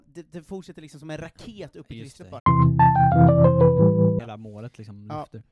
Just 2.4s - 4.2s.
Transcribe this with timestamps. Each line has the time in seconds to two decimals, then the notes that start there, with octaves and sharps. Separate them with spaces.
2.46 E2 C3 E3 C6
2.79 A5
2.96 G5
3.12 F2 C3 E3 F5
3.29 D5
3.44 C5
3.61 B4
3.78 A2 E3 G3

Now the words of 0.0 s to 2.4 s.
det, det fortsätter liksom som en raket upp i Just krysset det, bara.